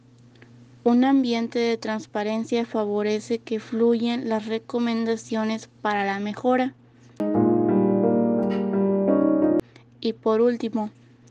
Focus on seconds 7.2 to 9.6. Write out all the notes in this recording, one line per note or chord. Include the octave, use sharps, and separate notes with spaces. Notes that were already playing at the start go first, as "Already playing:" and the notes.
Already playing: G#3 D#4
A#2 G#3
G3
A#3
G3
G3
C#4 D#4
D#4 F4